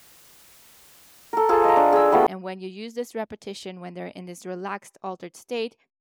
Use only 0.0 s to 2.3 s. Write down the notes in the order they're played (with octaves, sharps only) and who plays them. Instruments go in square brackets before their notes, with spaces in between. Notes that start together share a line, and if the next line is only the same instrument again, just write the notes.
[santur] A4 A#4
F4 G#4 A4 C5
D#5 A#5
D4
G#4 E6
G3 A3 B3 F4